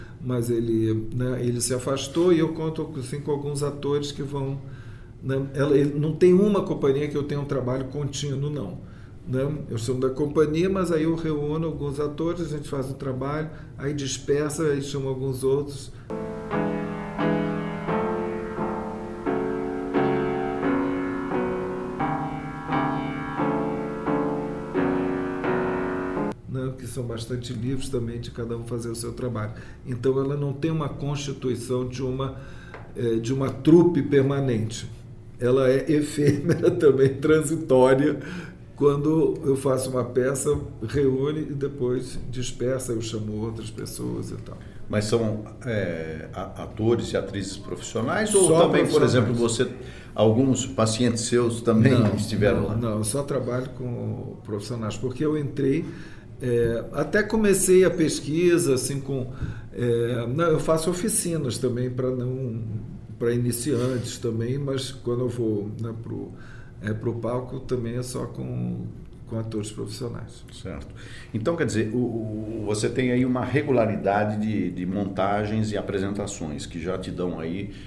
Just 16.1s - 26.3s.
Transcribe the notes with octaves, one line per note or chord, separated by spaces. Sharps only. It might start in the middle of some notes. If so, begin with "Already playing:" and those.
Already playing: G#2 E3 A3 C4 E4
G2 E3 G#3
G2 E3 G#3
A#1 G#2 F3 A3
A#1 G#2 F3 A3
C#2 C#3 F#3 A3
C#2 C#3 F#3 A3
G1 F#2 C#3 F#3 B3
G1 F#2 C#3 F#3 B3
D2 C3 D#3
D2 C3 D#3
D2 D3 F3 A3 C#4
D2 D3 F3 A3 C#4
F#1 E2 C#3 F#3
F#1 E2 C#3 F#3
D3 F3 G#3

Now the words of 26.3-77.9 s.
né, que são bastante livres também de cada um fazer o seu trabalho. Então ela não tem uma constituição de uma, é, de uma trupe permanente. Ela é efêmera também, transitória. Quando eu faço uma peça, reúne e depois dispersa, eu chamo outras pessoas e tal. Mas são é, atores e atrizes profissionais ou só também, por exemplo, você alguns pacientes seus também não, estiveram não, lá? Não, eu só trabalho com profissionais porque eu entrei é, até comecei a pesquisa assim com é, não, eu faço oficinas também para não para iniciantes também, mas quando eu vou né, para é, o palco também é só com com atores profissionais. Certo. Então, quer dizer, o, o, você tem aí uma regularidade de, de, montagens e apresentações que já te dão aí